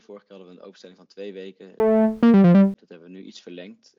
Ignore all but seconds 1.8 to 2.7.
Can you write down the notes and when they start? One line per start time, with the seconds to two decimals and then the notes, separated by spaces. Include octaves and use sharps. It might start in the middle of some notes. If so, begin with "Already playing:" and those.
Already playing: A3
2.23 A#3
2.34 G3
2.44 F3
2.55 G3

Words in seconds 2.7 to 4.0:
Dat hebben we nu iets verlengd.